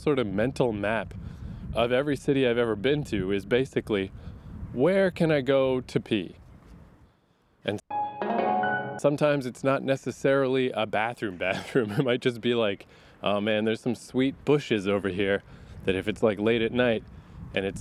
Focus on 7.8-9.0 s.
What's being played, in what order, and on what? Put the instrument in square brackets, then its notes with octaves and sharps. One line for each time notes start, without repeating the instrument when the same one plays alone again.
[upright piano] G#5
[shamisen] G#3
A#3
[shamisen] G#3 C#4 [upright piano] F#5
[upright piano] F#6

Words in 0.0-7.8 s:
sort of mental map of every city I've ever been to is basically where can I go to pee? And